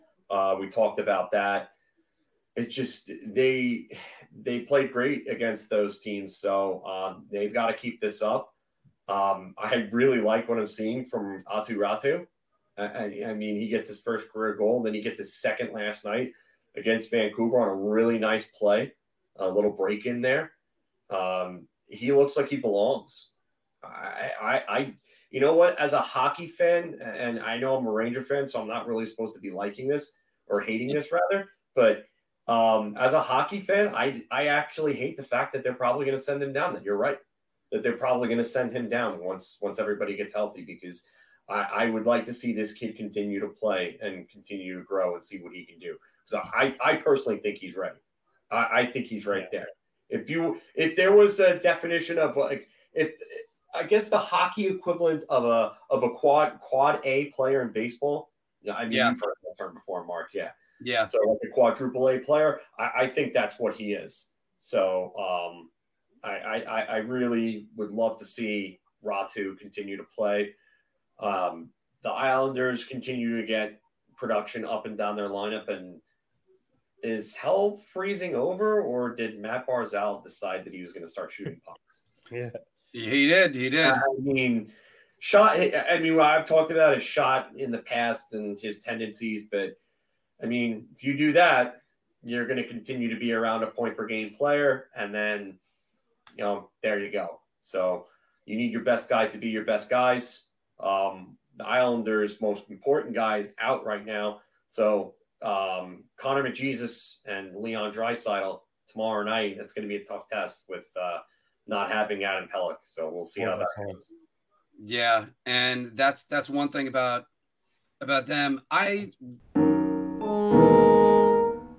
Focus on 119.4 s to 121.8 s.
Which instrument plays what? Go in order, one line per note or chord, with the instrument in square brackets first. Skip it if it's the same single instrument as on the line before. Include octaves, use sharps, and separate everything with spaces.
[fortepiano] F#2 D#3
[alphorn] G#3 [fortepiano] A5
[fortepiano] D#2 B2 E3 [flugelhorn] A#4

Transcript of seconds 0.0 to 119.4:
Uh, we talked about that. It just they they played great against those teams, so um, they've got to keep this up. Um, I really like what I'm seeing from Aatu Räty. I, I, mean, he gets his first career goal, then he gets his second last night against Vancouver on a really nice play, a little break in there. Um, he looks like he belongs. I, I, I, you know what? As a hockey fan, and I know I'm a Ranger fan, so I'm not really supposed to be liking this or hating this rather, but um, as a hockey fan, I, I actually hate the fact that they're probably going to send him down. That you're right, that they're probably going to send him down once once everybody gets healthy because I, I, would like to see this kid continue to play and continue to grow and see what he can do. Because I, I personally think he's ready. I, I think he's right there. If you if there was a definition of like if I guess the hockey equivalent of a of a quad quad A player in baseball. Yeah, I mean yeah. you've heard that term before, Marc. Yeah. Yeah. So like a quadruple A player, I, I think that's what he is. So um I, I I really would love to see Räty continue to play. Um, the Islanders continue to get production up and down their lineup. And is hell freezing over, or did Matt Barzal decide that he was going to start shooting pucks? Yeah, he did. He did. I mean, shot. I mean, what I've talked about his shot in the past and his tendencies, but I mean, if you do that, you're going to continue to be around a point per game player, and then you know, there you go. So you need your best guys to be your best guys. Um, the Islanders' most important guys out right now. So um, Connor McJesus and Leon Draisaitl tomorrow night. That's going to be a tough test with uh, not having Adam Pelech. So we'll see how that goes. Yeah, and that's that's one thing about about them. I